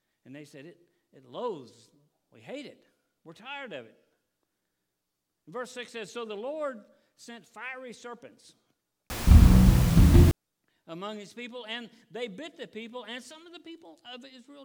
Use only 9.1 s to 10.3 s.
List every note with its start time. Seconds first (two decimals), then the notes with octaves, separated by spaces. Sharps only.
9.27 D1 A#3
9.41 B1
9.67 E3
9.97 E2 D3
10.14 D3 F4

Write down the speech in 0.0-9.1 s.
And they said, It, it loathes. We hate it. We're tired of it. Verse 6 says, So the Lord sent fiery serpents